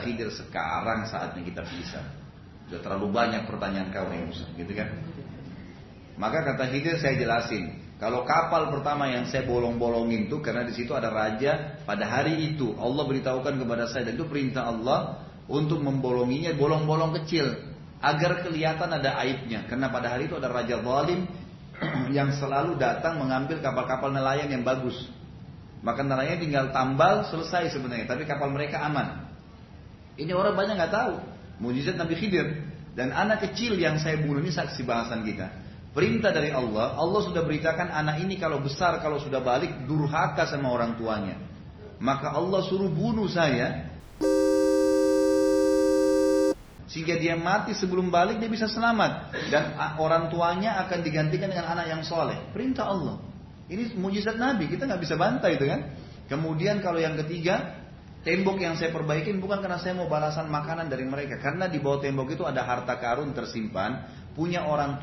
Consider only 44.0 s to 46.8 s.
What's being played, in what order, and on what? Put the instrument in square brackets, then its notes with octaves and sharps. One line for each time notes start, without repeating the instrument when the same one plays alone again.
[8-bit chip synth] D#4 G4 C5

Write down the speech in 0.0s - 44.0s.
Khidir, sekarang saatnya kita bisa. Sudah terlalu banyak pertanyaan kau nih Musa, gitu kan? Maka kata Khidir saya jelasin, kalau kapal pertama yang saya bolong-bolongin itu karena di situ ada raja pada hari itu Allah beritahukan kepada saya dan itu perintah Allah untuk membolonginya bolong-bolong kecil agar kelihatan ada aibnya karena pada hari itu ada raja zalim yang selalu datang mengambil kapal-kapal nelayan yang bagus. Maka nelayan tinggal tambal selesai sebenarnya, tapi kapal mereka aman. Ini orang banyak nggak tahu. Mujizat Nabi Khidir dan anak kecil yang saya bunuh ini saksi bahasan kita. Perintah dari Allah, Allah sudah beritakan anak ini kalau besar, kalau sudah balik, durhaka sama orang tuanya. Maka Allah suruh bunuh saya,